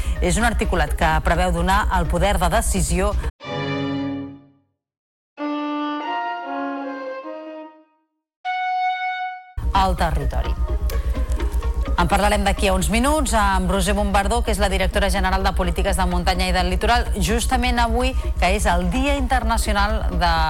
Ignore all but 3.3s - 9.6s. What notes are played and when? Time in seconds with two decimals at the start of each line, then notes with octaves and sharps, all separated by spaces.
3.42 G1 C#3 B4 D5
5.38 D4
6.03 F4 A#5
6.44 C#4 F4
6.85 C5
7.24 D#4
8.44 F#5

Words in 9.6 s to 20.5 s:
al territori. En parlarem d'aquí a uns minuts amb Roser Bombardó, que és la directora general de Polítiques de Muntanya i del Litoral, justament avui, que és el Dia Internacional de